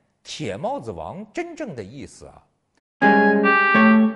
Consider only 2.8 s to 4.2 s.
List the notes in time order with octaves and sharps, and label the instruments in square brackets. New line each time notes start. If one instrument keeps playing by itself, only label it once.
[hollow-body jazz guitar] G3 G#3 C#4 [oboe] G#5
[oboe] G4
[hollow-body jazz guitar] A3 C#5